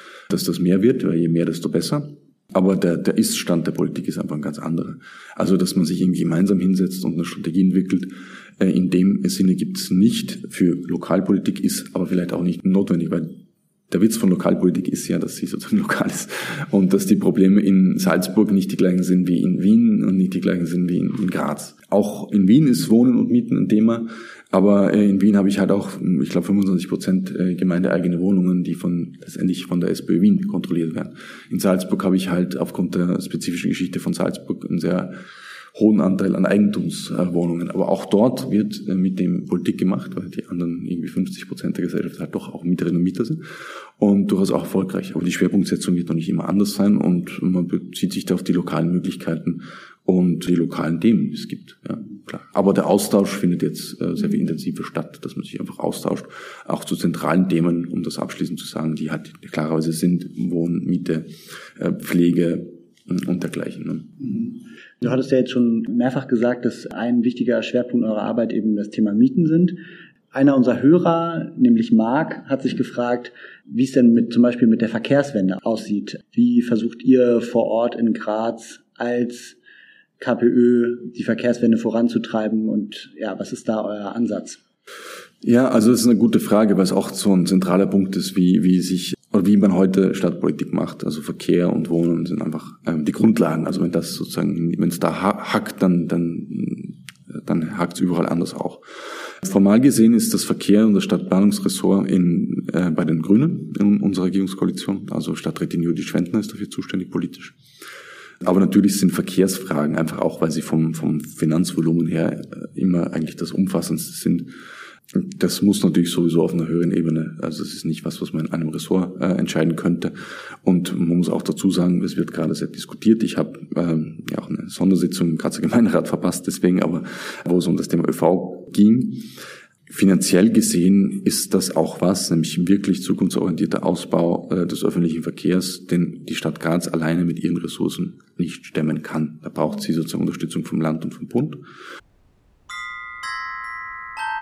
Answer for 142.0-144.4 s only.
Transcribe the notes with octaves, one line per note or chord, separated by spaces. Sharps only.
C6 D#6 F6 B6 C7
C6 E6 G#6 A#6 B6
B6
A5 A#5 G6 G7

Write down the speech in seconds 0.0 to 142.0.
dass das mehr wird, weil je mehr, desto besser. Aber der, der Ist-Stand der Politik ist einfach ein ganz anderer. Also, dass man sich irgendwie gemeinsam hinsetzt und eine Strategie entwickelt, äh, in dem Sinne gibt es nicht für Lokalpolitik, ist aber vielleicht auch nicht notwendig, weil der Witz von Lokalpolitik ist ja, dass sie sozusagen lokal ist und dass die Probleme in Salzburg nicht die gleichen sind wie in Wien und nicht die gleichen sind wie in, in Graz. Auch in Wien ist Wohnen und Mieten ein Thema, aber äh, in Wien habe ich halt auch, ich glaube, 25 Prozent äh, gemeindeeigene Wohnungen, die von letztendlich von der SPÖ Wien kontrolliert werden. In Salzburg habe ich halt aufgrund der spezifischen Geschichte von Salzburg ein sehr hohen Anteil an Eigentumswohnungen. Aber auch dort wird äh, mit dem Politik gemacht, weil die anderen irgendwie 50 Prozent der Gesellschaft halt doch auch Mieterinnen und Mieter sind und durchaus auch erfolgreich. Aber die Schwerpunktsetzung wird noch nicht immer anders sein und man bezieht sich da auf die lokalen Möglichkeiten und die lokalen Themen, die es gibt. Ja, klar. Aber der Austausch findet jetzt äh, sehr viel intensiver statt, dass man sich einfach austauscht, auch zu zentralen Themen, um das abschließend zu sagen, die halt klarerweise sind, Wohn, Miete, äh, Pflege und dergleichen. Ne? Mhm. Du hattest ja jetzt schon mehrfach gesagt, dass ein wichtiger Schwerpunkt eurer Arbeit eben das Thema Mieten sind. Einer unserer Hörer, nämlich Marc, hat sich gefragt, wie es denn mit, zum Beispiel mit der Verkehrswende aussieht. Wie versucht ihr vor Ort in Graz als KPÖ die Verkehrswende voranzutreiben und ja, was ist da euer Ansatz? Ja, also das ist eine gute Frage, es auch so ein zentraler Punkt ist, wie, wie sich oder wie man heute Stadtpolitik macht. Also Verkehr und Wohnen sind einfach ähm, die Grundlagen. Also wenn das sozusagen, wenn es da hackt, dann, dann, dann hackt es überall anders auch. Formal gesehen ist das Verkehr und das Stadtplanungsressort in, äh, bei den Grünen in unserer Regierungskoalition. Also Stadträtin Judith Schwendner ist dafür zuständig politisch. Aber natürlich sind Verkehrsfragen einfach auch, weil sie vom, vom Finanzvolumen her äh, immer eigentlich das umfassendste sind, das muss natürlich sowieso auf einer höheren Ebene. Also es ist nicht was, was man in einem Ressort äh, entscheiden könnte. Und man muss auch dazu sagen, es wird gerade sehr diskutiert. Ich habe ähm, ja auch eine Sondersitzung im Grazer Gemeinderat verpasst, deswegen, aber wo es um das Thema ÖV ging. Finanziell gesehen ist das auch was, nämlich wirklich zukunftsorientierter Ausbau äh, des öffentlichen Verkehrs, den die Stadt Graz alleine mit ihren Ressourcen nicht stemmen kann. Da braucht sie sozusagen Unterstützung vom Land und vom Bund.